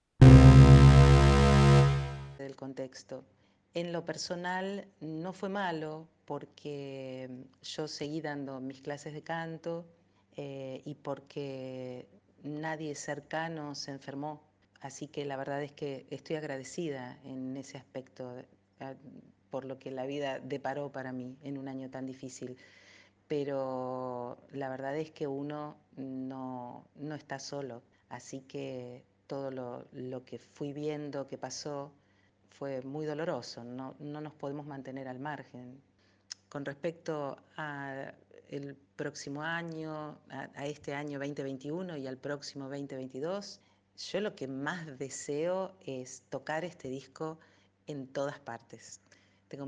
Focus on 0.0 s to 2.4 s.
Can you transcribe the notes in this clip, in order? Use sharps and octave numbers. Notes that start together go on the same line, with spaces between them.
C#2 C3